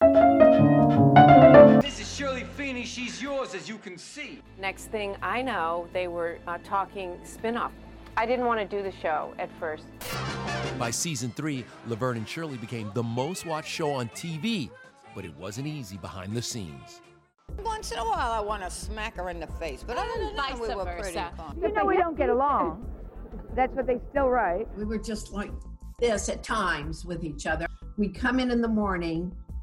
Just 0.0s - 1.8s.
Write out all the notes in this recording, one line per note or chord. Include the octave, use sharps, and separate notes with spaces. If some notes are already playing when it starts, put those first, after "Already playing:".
C#4 E5
E5
C#4 F5
A#3 D#5
D3
A#3
C#3
D3 F#5
F5
C4
E5
A3 D5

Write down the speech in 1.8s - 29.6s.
Mrs. Shirley Feeney, she's yours, as you can see. Next thing I know, they were uh, talking spin-off. I didn't want to do the show at first. By season three, Laverne and Shirley became the most watched show on TV, but it wasn't easy behind the scenes. Once in a while, I want to smack her in the face, but other than that, we were pretty calm. You know we don't get along. That's what they still write. We were just like this at times with each other. We'd come in in the morning,